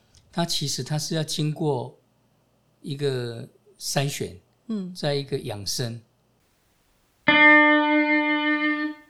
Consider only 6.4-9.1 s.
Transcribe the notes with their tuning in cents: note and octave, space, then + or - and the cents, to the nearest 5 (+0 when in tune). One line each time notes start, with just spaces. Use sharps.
D4 +35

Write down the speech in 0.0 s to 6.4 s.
它其实它是要经过。一个筛选，嗯，再一个养生，